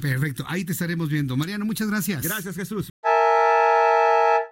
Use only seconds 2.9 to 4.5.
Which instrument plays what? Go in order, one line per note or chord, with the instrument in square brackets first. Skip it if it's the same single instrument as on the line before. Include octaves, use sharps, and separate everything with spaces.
[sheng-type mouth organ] A#4 E5 G#5 A5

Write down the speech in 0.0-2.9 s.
Perfecto, ahí te estaremos viendo. Mariano, muchas gracias. Gracias, Jesús.